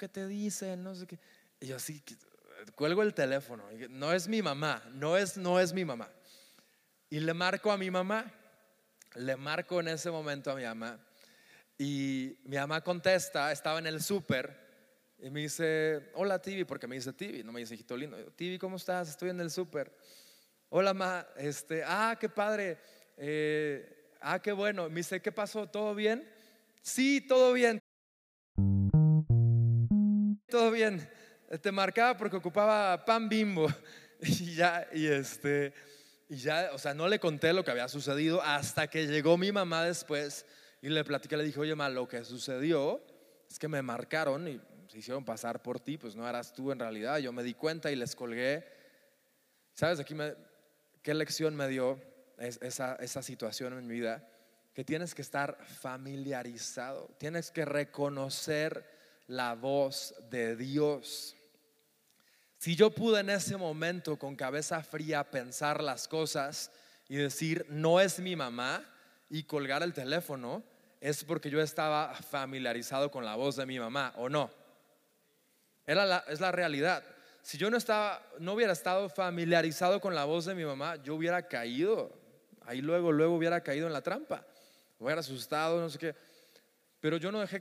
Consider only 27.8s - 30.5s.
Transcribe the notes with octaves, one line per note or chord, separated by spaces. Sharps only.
G2
D#3
A#2
G#3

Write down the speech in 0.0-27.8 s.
que te dicen, no sé qué. Y yo así, cuelgo el teléfono. no es mi mamá, no es, no es mi mamá. Y le marco a mi mamá, le marco en ese momento a mi mamá. Y mi mamá contesta, estaba en el súper y me dice, hola Tibi, porque me dice Tibi, no me dice hijito lindo. Tibi, ¿cómo estás? Estoy en el súper. Hola, ma, este, ah, qué padre. Eh, ah, qué bueno. Me dice, ¿qué pasó? ¿Todo bien? Sí, todo bien,